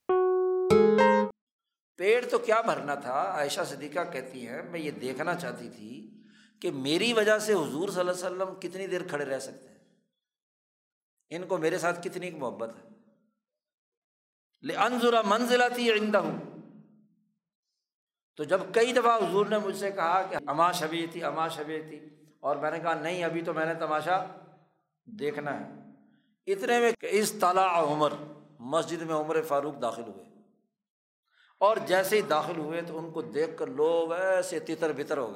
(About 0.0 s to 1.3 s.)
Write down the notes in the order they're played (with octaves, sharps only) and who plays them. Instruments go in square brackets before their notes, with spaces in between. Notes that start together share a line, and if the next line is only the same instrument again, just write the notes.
[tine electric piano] F#4
[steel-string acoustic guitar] G#3 [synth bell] A4
[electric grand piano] C5 A#5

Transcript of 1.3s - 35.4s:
پیٹ تو کیا بھرنا تھا؟ عائشہ صدیقہ کہتی ہے میں یہ دیکھنا چاہتی تھی کہ میری وجہ سے حضور صلی اللہ علیہ وسلم کتنی دیر کھڑے رہ سکتے ہیں۔ ان کو میرے ساتھ کتنی محبت ہے۔ انضرا منزل آتی ہے ہوں تو جب کئی دفعہ حضور نے مجھ سے کہا کہ اما شبی تھی اما شبی تھی اور میں نے کہا نہیں، ابھی تو میں نے تماشا دیکھنا ہے۔ اتنے میں اس طالع عمر، مسجد میں عمر فاروق داخل ہوئے۔ اور جیسے ہی داخل ہوئے تو ان کو دیکھ کر لوگ ایسے تتر بتر ہو